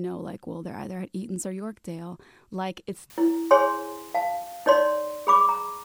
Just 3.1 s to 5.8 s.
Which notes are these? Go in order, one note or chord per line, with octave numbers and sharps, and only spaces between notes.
E4
G#4 C5 C#5 G#5 C6
F5 A5
D#4 C#5 D5 C6
G#4 B5 D6
A#5